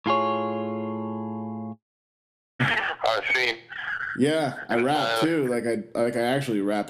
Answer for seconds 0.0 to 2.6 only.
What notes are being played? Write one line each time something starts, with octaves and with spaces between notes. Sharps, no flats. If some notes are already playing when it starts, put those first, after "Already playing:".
A2 F4 G#4 C#5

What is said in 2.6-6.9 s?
our scene. yeah. I rap too. Like I, like I actually rap.